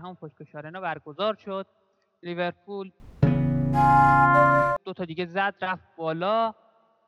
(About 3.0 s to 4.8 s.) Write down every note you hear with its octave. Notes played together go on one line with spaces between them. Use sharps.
D1 C#3 E3 B3
F4 G#5
D5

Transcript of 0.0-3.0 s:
همون پوشکاش آرنا برگزار شد. لیورپول